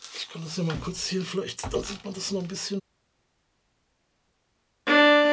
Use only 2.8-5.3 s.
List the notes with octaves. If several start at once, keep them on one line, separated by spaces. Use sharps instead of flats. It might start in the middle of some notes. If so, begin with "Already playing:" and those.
D4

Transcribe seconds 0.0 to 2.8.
Ich kann das ja mal kurz hier, vielleicht, da sieht man das noch ein bisschen